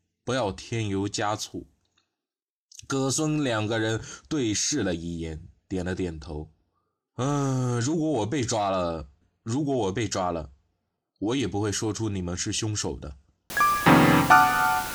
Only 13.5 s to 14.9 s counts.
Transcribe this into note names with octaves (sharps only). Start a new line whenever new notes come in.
D6 G#6
F2 C3 D#3 A#3 B3 C#4
F#5 A5 D6 D#6 F6 F#6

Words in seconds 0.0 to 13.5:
不要添油加醋。葛孙两个人对视了一眼，点了点头。嗯，如果我被抓了，如果我被抓了，我也不会说出你们是凶手的，